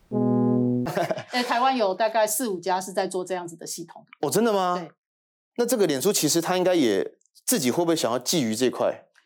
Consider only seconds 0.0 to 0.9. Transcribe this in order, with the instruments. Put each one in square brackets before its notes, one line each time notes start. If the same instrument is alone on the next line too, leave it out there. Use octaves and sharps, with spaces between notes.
[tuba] B2 [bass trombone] G#3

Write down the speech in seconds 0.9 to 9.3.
哎，台湾有大概四五家是在做这样子的系统。哦，真的吗？对。那这个脸书其实它应该也自己会不会想要觊觎这块？